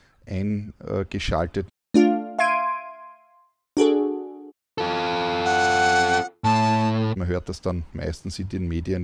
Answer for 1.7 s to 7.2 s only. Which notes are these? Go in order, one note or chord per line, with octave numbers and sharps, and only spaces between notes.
A3 D4 F4 F5
E5 F5 C6 G#6 D7 D#7
D4 F#4 G#4 A4
F4 A4
F#5
A2 A5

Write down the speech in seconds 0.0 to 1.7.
eingeschaltet.